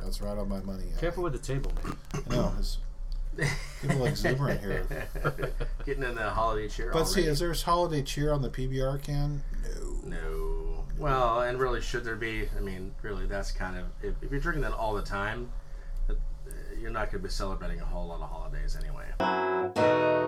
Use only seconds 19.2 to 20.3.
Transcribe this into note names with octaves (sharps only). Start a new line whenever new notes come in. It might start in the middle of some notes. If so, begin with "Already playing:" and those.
Already playing: F#2 F#3 C4 E4
E2 B2 A3 D#4 F#4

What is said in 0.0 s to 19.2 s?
that's right on my money. careful with the table, man. I know it's people exuberant here. Getting in the holiday cheer. But see, is there holiday cheer on the PBR can? No. No. Well, and really, should there be? I mean, really, that's kind of if, if you're drinking that all the time, uh, you're not going to be celebrating a whole lot of holidays anyway.